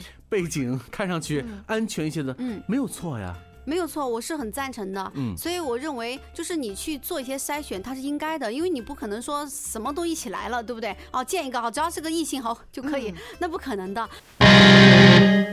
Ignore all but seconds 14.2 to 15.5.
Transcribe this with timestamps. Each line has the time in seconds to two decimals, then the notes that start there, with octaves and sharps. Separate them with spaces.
14.41 C2 F3 G3 G#4 D#5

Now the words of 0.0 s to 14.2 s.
背景看上去安全一些的，没有错呀。没有错，我是很赞成的。嗯所以我认为就是你去做一些筛选，它是应该的，因为你不可能说什么都一起来了，对不对？哦，见一个好，只要是个异性好就可以， 那不可能的。